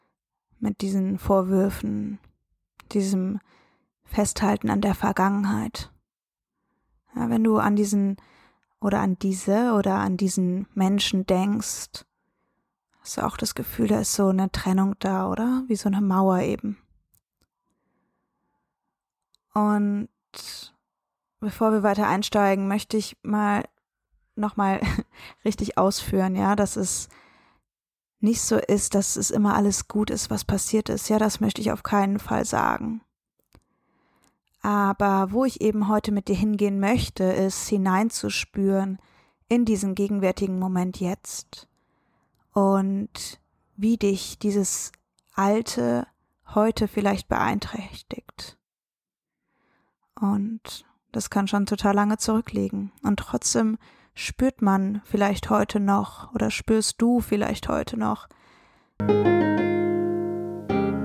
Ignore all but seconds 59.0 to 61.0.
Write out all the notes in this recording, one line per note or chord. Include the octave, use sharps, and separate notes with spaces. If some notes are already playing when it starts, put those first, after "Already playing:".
Already playing: G#2 D#3 G#3
G#4
F4
D#4
F4
F2 C#3 G#3 G4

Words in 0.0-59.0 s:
Mit diesen Vorwürfen, diesem Festhalten an der Vergangenheit. Ja, wenn du an diesen oder an diese oder an diesen Menschen denkst, hast du auch das Gefühl, da ist so eine Trennung da, oder? Wie so eine Mauer eben. Und bevor wir weiter einsteigen, möchte ich mal nochmal richtig ausführen, ja, dass es nicht so ist, dass es immer alles gut ist, was passiert ist. Ja, das möchte ich auf keinen Fall sagen. Aber wo ich eben heute mit dir hingehen möchte, ist hineinzuspüren in diesen gegenwärtigen Moment jetzt und wie dich dieses alte heute vielleicht beeinträchtigt. Und das kann schon total lange zurückliegen. Und trotzdem spürt man vielleicht heute noch oder spürst du vielleicht heute noch